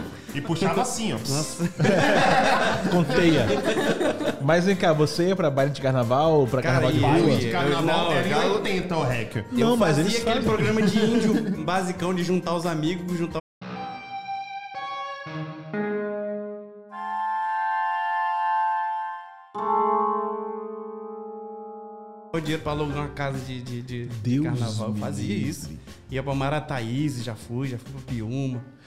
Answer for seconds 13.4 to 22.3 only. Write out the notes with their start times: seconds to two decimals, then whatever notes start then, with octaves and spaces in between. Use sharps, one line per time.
13.62 B1
13.76 G5
14.75 C#5
15.26 D#3
15.73 G#3
16.90 F5 G5 A5 C6
19.54 G#3 A3